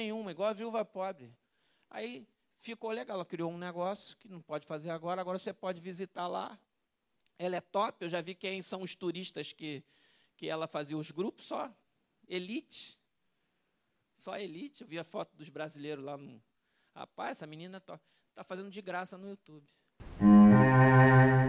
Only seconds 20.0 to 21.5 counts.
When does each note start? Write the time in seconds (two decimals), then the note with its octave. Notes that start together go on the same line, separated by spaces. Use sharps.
20.21 G#2
20.51 C3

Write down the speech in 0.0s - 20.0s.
nenhuma, igual a viúva pobre. Aí ficou legal, ela criou um negócio que não pode fazer agora, agora você pode visitar lá. Ela é top, eu já vi quem são os turistas que, que ela fazia os grupos só. Elite. Só elite. Eu vi a foto dos brasileiros lá no. Rapaz, essa menina está fazendo de graça no YouTube.